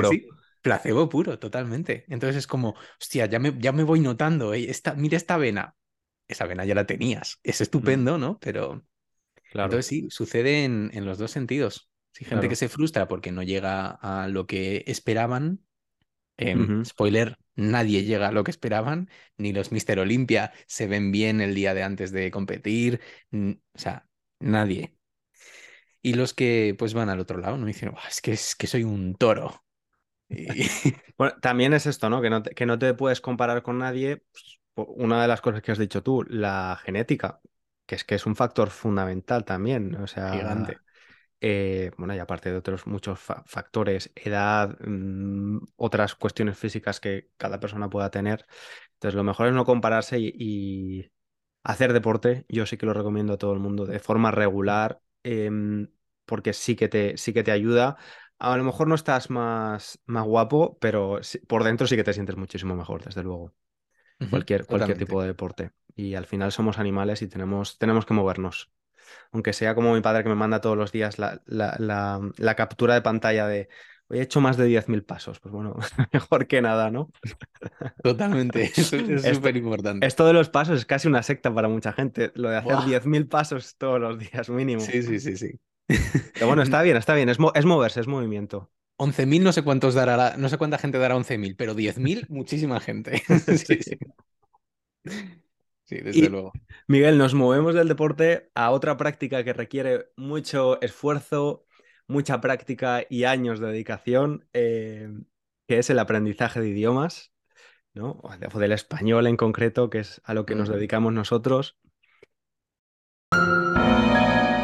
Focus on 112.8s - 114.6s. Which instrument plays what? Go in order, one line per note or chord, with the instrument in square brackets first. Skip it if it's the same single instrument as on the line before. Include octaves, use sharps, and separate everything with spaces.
[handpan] F3 F#4 [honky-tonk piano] E6 F6
[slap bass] A#1 [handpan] A3 B3 [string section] D5 D#5 F#5
[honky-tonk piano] G#6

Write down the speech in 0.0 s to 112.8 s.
sí. Placebo puro, totalmente. Entonces es como, hostia, ya me, ya me voy notando, ¿eh? esta, mira esta vena. Esa vena ya la tenías. Es Mm, estupendo, ¿no? Pero claro, entonces sí, sucede en, en los dos sentidos. Sí, gente que se frustra porque no llega a lo que esperaban. Em, spoiler, nadie llega a lo que esperaban, ni los Mister Olympia se ven bien el día de antes de competir, o sea, nadie. Y los que pues van al otro lado, ¿no? Dicen, "Buah, es que, es que soy un toro. Y- Bueno, también es esto, ¿no? Que no te, que no te puedes comparar con nadie. pues, una de las cosas que has dicho tú, la genética, que es que es un factor fundamental también. O sea, Gigante. Eh, bueno, y aparte de otros muchos fa- factores, edad, mm, otras cuestiones físicas que cada persona pueda tener. Entonces, lo mejor es no compararse y, y hacer deporte. Yo sí que lo recomiendo a todo el mundo de forma regular, em, porque sí que te, sí que te ayuda. A lo mejor no estás más, más guapo, pero sí- por dentro sí que te sientes muchísimo mejor, desde luego. Cualquier, cualquier tipo de deporte. Y al final somos animales y tenemos, tenemos que movernos aunque sea como mi padre que me manda todos los días la, la- la- la captura de pantalla de, hoy he hecho más de 10.000 pasos. Pues bueno, mejor que nada, ¿no? Totalmente. Eso es súper importante. esto de los pasos es casi una secta para mucha gente, lo de hacer Buah. 10.000 pasos todos los días mínimo. Sí, sí, sí, sí. Pero bueno, está bien, está bien, es, mo- es moverse, es movimiento. 11.000 no sé cuántos dará, la- no sé cuánta gente dará 11.000, pero 10.000 muchísima gente. Sí. Sí, sí. Desde Y luego. Miguel, nos movemos del deporte a otra práctica que requiere mucho esfuerzo, mucha práctica y años de dedicación, eh, que es el aprendizaje de idiomas. ¿no? O de- o del español en concreto, que es a lo que nos dedicamos nosotros.